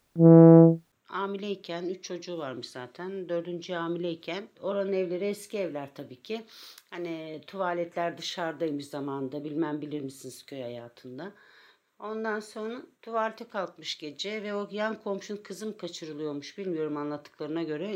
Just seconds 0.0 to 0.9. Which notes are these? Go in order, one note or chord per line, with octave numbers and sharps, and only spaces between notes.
E3